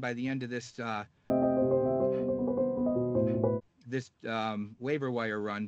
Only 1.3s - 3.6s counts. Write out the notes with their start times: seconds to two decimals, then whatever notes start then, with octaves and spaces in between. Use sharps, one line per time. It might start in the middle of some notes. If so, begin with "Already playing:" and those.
Already playing: C3 A3 C4 D#5 E5 G5
1.42 C4 D#5
1.57 C5
1.62 C3
1.71 C5
1.81 C3 E5
2.00 G3 C5
2.19 B3
2.28 C5
2.38 B3
2.47 B4
2.57 B3 C5
2.77 B3
2.86 D#5
2.95 B2
3.15 A2 C5
3.34 A2
3.44 B4